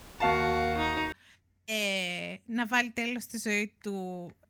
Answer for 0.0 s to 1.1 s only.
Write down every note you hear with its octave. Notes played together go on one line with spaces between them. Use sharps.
D#2 F#4 F5 A5
D#4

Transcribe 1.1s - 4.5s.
ε, να βάλει τέλος στη ζωή του